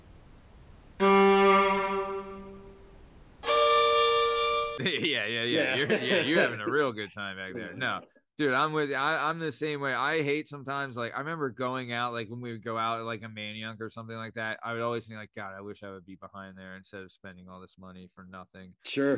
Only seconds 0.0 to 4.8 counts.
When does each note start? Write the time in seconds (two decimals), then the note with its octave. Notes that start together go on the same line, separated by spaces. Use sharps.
1.00 G3
3.44 A#4 D5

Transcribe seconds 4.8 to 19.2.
yeah, yeah, yeah. Yeah. You're, yeah, you're having a real good time back there. No, dude, I'm with. I, I'm the same way. I hate sometimes. Like I remember going out, like when we would go out like a maniac or something like that. I would always think like, God, I wish I would be behind there instead of spending all this money for nothing. Sure.